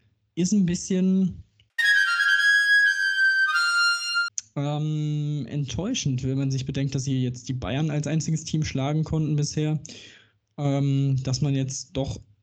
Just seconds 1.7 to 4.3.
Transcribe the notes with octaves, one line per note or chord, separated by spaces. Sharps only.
A#6
G#6
G6
F6
G#6
G6
G#6
G6
D#6
F6